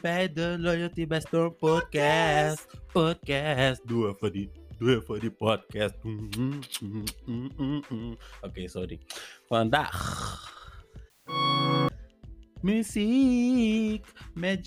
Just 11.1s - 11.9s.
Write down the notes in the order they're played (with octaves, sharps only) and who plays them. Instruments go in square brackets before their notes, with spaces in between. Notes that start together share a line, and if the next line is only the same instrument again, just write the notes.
[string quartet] C#3 E3 B3 C#6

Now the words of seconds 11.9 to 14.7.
Muziek met